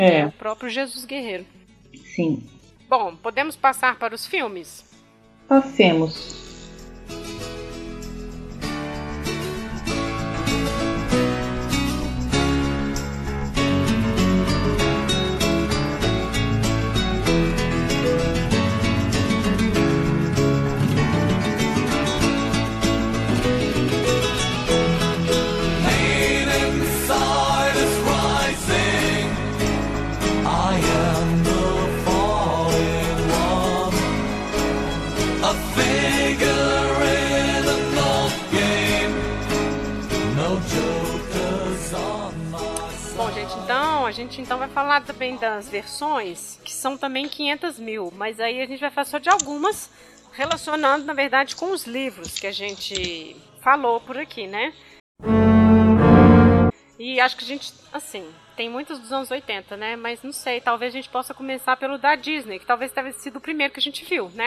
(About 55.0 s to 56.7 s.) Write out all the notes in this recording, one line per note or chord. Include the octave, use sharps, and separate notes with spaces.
F#1 A3
F#1 D2 D3 F3 A#3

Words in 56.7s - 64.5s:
E acho que a gente, assim, tem muitos dos anos 80, né? Mas não sei, talvez a gente possa começar pelo da Disney, que talvez tenha sido o primeiro que a gente viu, né?